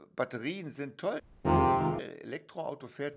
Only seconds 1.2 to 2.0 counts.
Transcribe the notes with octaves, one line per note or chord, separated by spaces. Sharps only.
F2 C3 D#3 G#3 F4 A#4
D#3 G#3 F4 A#4